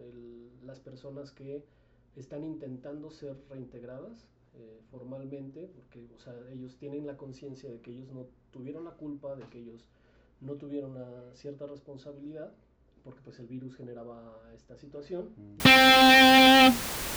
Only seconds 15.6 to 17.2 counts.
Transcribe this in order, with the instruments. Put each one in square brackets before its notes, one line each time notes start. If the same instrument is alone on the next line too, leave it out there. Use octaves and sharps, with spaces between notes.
[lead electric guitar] C4